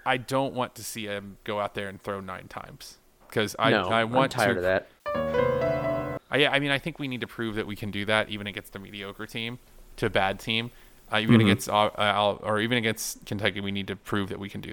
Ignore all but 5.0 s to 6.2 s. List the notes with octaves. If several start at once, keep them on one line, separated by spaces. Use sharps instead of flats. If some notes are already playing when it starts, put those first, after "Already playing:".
D5
D#2 C#5
B4
F1 C5
D3 E5
D3 E5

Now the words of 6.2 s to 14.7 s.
I, yeah, I mean, I think we need to prove that we can do that even against a mediocre team to a bad team. Uh, even Mm-hmm. against, uh, uh, or even against Kentucky, we need to prove that we can do